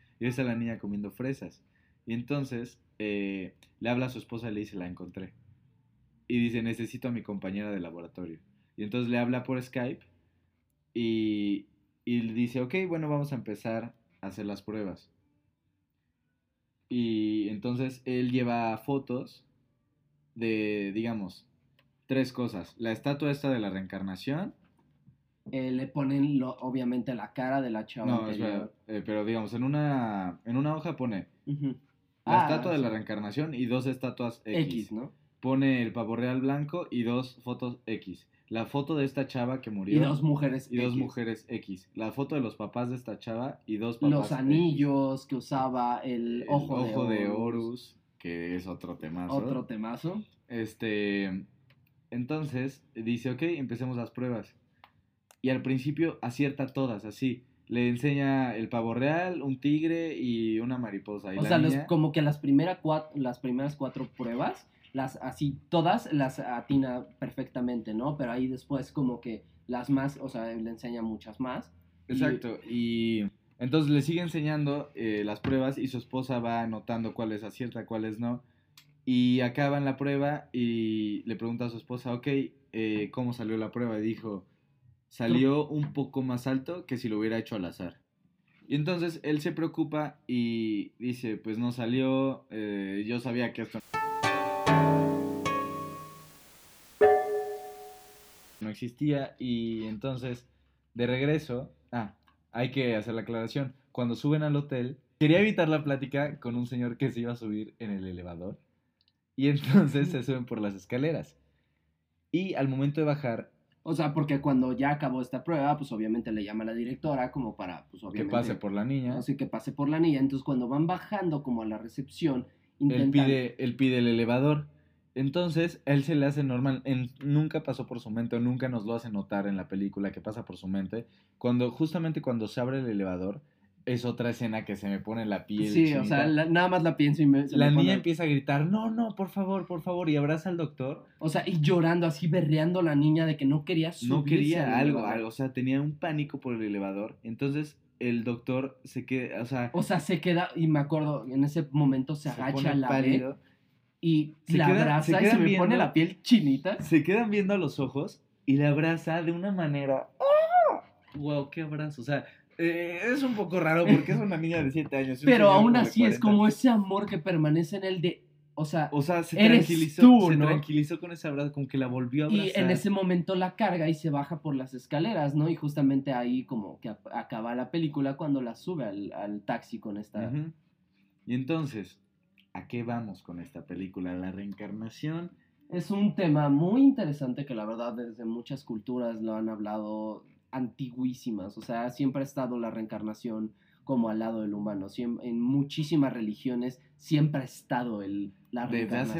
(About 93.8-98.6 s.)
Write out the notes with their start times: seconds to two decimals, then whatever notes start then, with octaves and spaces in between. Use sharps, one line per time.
93.94 A4
94.23 D4 G4 C#5 D#5 G5 A5
94.66 F#2 D#3 G#3 A3 D4 G#4
95.46 C#5 D#5
97.01 G#4 D#5 F#5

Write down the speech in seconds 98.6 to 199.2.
no existía y entonces de regreso, ah, hay que hacer la aclaración, cuando suben al hotel, quería evitar la plática con un señor que se iba a subir en el elevador y entonces se suben por las escaleras. Y al momento de bajar, O sea, porque cuando ya acabó esta prueba, pues obviamente le llama a la directora como para, pues que pase por la niña, Así que pase por la niña. Entonces cuando van bajando como a la recepción, él pide, él pide el elevador. Entonces, él se le hace normal, en- nunca pasó por su mente, o nunca nos lo hace notar en la película que pasa por su mente. Cuando, justamente cuando se abre el elevador, es otra escena que se me pone la piel. Sí, o sea, la- nada más la pienso y me... se la me niña empieza a gritar, no, no, por favor, por favor, y abraza al doctor. O sea, y llorando así, berreando la niña de que no quería subirse No quería al algo, algo, o sea, tenía un pánico por el elevador. Entonces, el doctor se queda, o sea, O sea, se queda, y me acuerdo, en ese momento se, se agacha la pálido. y Se la queda- abraza se y se me viendo. pone la piel chinita. Se quedan viendo a los ojos y le abraza de una manera. ¡Ah! ¡Wow! ¡Qué abrazo! O sea, eh, es un poco raro porque es una niña de 7 años. Pero aún así es 40. como ese amor que permanece en él de, o sea, O sea, se Eres tranquilizó, tú, se ¿no? tranquilizó con ese abrazo, como que la volvió a abrazar. y en ese momento la carga y se baja por las escaleras, ¿no? Y justamente ahí como que acaba la película cuando la sube al, al taxi con esta... Y entonces, ¿a qué vamos con esta película? La reencarnación. Es un tema muy interesante que la verdad desde muchas culturas lo han hablado antiguísimas, o sea, siempre ha estado la reencarnación como al lado del humano, en muchísimas religiones siempre ha estado el, la Desde hace